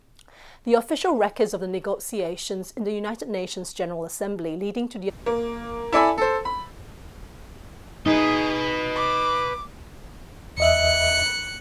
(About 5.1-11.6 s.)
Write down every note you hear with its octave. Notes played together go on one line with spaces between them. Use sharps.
A#3
E4 A4 D5 E5 G#5 B5
A4 C5
B5
D#4 G#4 B4 D#5
D6
E2 D#5 E5 F#6 C#7